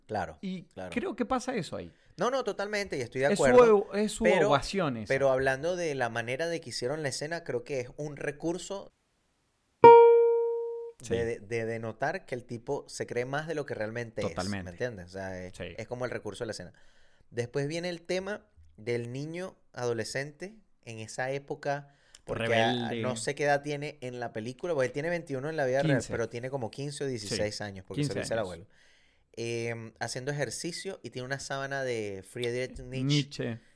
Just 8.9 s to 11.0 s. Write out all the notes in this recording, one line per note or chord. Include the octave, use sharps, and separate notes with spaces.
A#4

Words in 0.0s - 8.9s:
Claro. Y claro. creo que pasa eso ahí. No, no, totalmente, y estoy de Es su acuerdo. es su pero, ovación. Pero hablando de la manera de que hicieron la escena, creo que es un recurso